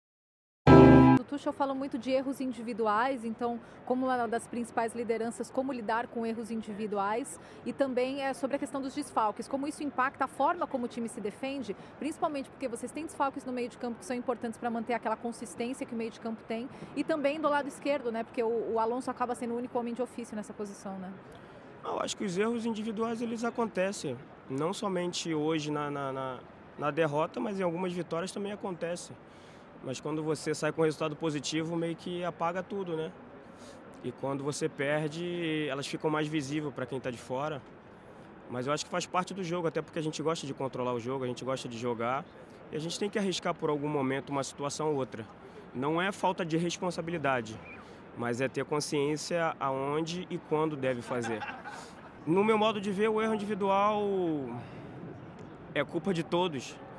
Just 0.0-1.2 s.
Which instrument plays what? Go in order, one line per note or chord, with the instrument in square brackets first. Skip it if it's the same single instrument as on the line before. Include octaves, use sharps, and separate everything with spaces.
[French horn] D#2 [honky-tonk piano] C3 E4 [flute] G#5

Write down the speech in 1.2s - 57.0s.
O Tuchel falou muito de erros individuais, então, como uma das principais lideranças, como lidar com erros individuais e também é sobre a questão dos desfalques, como isso impacta a forma como o time se defende, principalmente porque vocês têm desfalques no meio de campo que são importantes para manter aquela consistência que o meio de campo tem e também do lado esquerdo, né? Porque o, o Alonso acaba sendo o único homem de ofício nessa posição, né? Eu acho que os erros individuais eles acontecem, não somente hoje na, na, na, na derrota, mas em algumas vitórias também acontece. Mas quando você sai com resultado positivo, meio que apaga tudo, né? E quando você perde, elas ficam mais visíveis para quem está de fora. Mas eu acho que faz parte do jogo, até porque a gente gosta de controlar o jogo, a gente gosta de jogar. E a gente tem que arriscar por algum momento uma situação ou outra. Não é falta de responsabilidade, mas é ter consciência aonde e quando deve fazer. No meu modo de ver, o erro individual é culpa de todos.